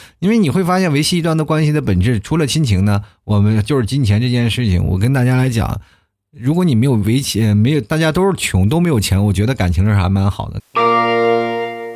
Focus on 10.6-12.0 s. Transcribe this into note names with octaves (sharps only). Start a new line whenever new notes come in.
A#2 A#4 F5 D6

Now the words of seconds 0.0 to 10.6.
因为你会发现维系一段的关系的本质除了亲情呢，我们就是金钱这件事情。我跟大家来讲，如果你没有维系，没有大家都是穷都没有钱，我觉得感情是还蛮好的。